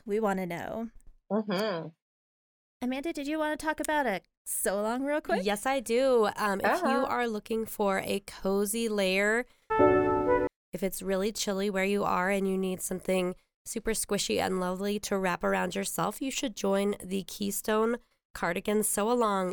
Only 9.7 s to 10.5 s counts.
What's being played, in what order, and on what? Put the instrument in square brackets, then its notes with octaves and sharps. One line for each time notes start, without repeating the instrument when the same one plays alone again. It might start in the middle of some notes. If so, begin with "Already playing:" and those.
Already playing: [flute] A4
[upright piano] D4 F#4
[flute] B4